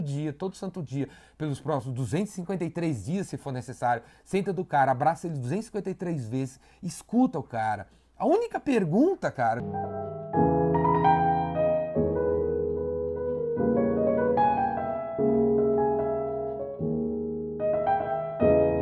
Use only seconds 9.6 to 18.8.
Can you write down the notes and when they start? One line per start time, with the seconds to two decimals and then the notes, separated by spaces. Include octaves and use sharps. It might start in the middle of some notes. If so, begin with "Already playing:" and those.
Already playing: G2 D#3 G#3
9.74 G5
9.84 E5
10.33 E2 C#3 E3 G#5
10.74 A#5
10.84 B5
10.94 A#5
11.04 G5
11.55 D#5
11.95 E2 D#3 G#3 C#5
12.15 B4
12.36 A#4
12.76 B4
13.16 B4
13.37 A#4
13.56 E2 C#3 G3 A#3 B4
13.76 C#5
13.97 D#5
14.07 C#5
14.17 B4
14.37 G#5
14.57 G5
14.77 E5
15.18 D#2 C#3 G#3
15.58 E5
15.78 G#5
15.99 E5
16.59 C#5
16.79 D#2 D#3 G#3
17.60 D#5
17.73 E5
17.87 G5
18.00 E5
18.40 E2 C#3 G#3 D#5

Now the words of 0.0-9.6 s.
dia, todo santo dia, pelos próximos 253 dias, se for necessário. Senta do cara, abraça ele 253 vezes, escuta o cara a única pergunta, cara,